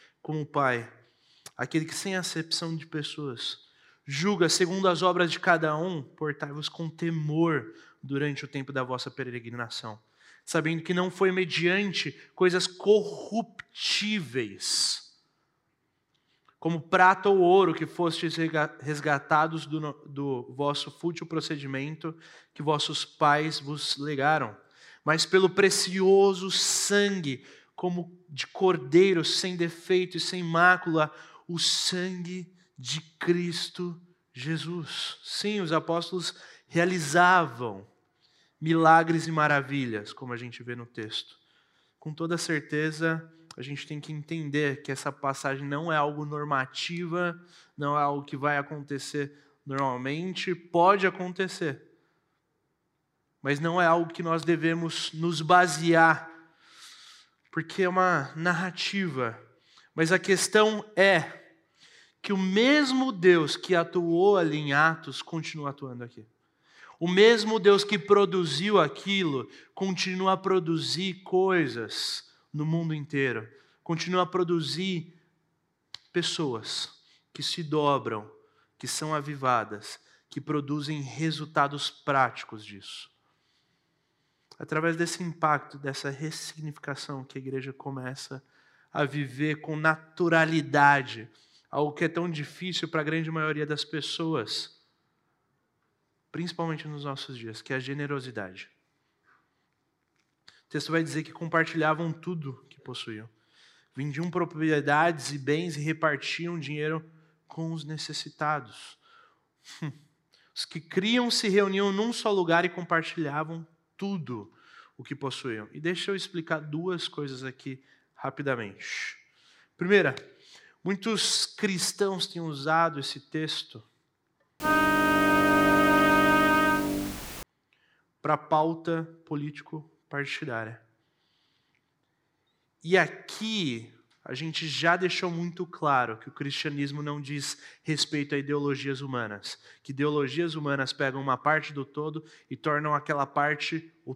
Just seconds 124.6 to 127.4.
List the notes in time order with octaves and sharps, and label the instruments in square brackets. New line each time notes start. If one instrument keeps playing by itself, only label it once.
[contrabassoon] G1 [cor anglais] D#4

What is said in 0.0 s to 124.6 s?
como Pai, aquele que sem acepção de pessoas julga segundo as obras de cada um, portai-vos com temor durante o tempo da vossa peregrinação, sabendo que não foi mediante coisas corruptíveis, como prata ou ouro, que fostes resgatados do, do vosso fútil procedimento que vossos pais vos legaram, mas pelo precioso sangue, como de cordeiro sem defeito e sem mácula, o sangue de Cristo Jesus. Sim, os apóstolos realizavam milagres e maravilhas, como a gente vê no texto. Com toda certeza, a gente tem que entender que essa passagem não é algo normativa, não é algo que vai acontecer normalmente, pode acontecer. Mas não é algo que nós devemos nos basear, porque é uma narrativa. Mas a questão é que o mesmo Deus que atuou ali em Atos continua atuando aqui. O mesmo Deus que produziu aquilo continua a produzir coisas no mundo inteiro, continua a produzir pessoas que se dobram, que são avivadas, que produzem resultados práticos disso. Através desse impacto, dessa ressignificação que a igreja começa a viver com naturalidade algo que é tão difícil para a grande maioria das pessoas, principalmente nos nossos dias, que é a generosidade. O texto vai dizer que compartilhavam tudo que possuíam. Vendiam propriedades e bens e repartiam dinheiro com os necessitados. Os que criam se reuniam num só lugar e compartilhavam tudo o que possuíam. E deixa eu explicar duas coisas aqui rapidamente. Primeira, Muitos cristãos têm usado esse texto